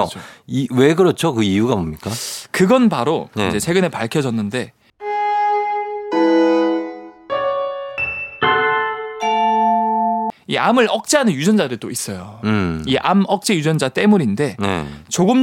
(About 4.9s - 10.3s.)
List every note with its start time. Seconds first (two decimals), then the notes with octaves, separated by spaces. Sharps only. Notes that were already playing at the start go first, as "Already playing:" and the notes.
5.03 G#4
6.12 G#3 E4 B4 F#5 A5
7.30 C#5 D5 F#5
7.98 E7
8.43 A4 F#5 C6
9.20 A3 A4 F5 F#5 A5